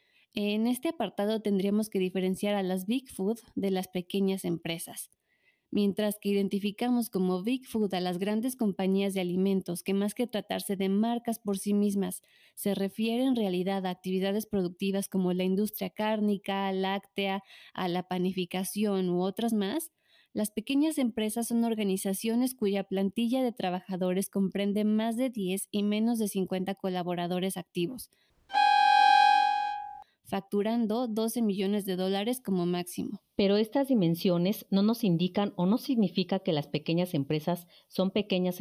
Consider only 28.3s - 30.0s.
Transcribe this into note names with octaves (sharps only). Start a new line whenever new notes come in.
G5 G#5